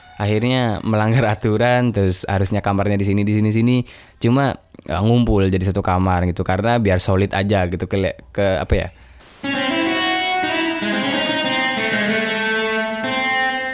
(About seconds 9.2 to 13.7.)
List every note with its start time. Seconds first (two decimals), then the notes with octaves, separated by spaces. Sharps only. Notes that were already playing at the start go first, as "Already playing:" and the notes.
9.44 C#4
9.55 C4
9.71 E4
9.87 F#4
10.43 D#4
10.49 E4
10.82 G#3
10.93 C4
11.03 C#4
11.14 D#4
11.29 D#4
11.45 C4
11.77 A3
11.92 G#3
12.08 A3
13.04 C4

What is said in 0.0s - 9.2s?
Akhirnya melanggar aturan terus harusnya kamarnya di sini di sini sini cuma uh, ngumpul jadi satu kamar gitu karena biar solid aja gitu ke ke apa ya?